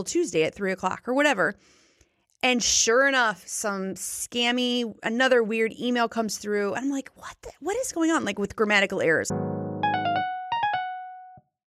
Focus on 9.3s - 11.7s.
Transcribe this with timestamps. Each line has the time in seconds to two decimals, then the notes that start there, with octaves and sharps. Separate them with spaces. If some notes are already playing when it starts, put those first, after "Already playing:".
Already playing: G#2 D#3 F#3 B3
9.83 G#5
9.94 F#5
10.05 F5
10.16 F#5
10.52 A#5
10.63 G#5
10.73 F#5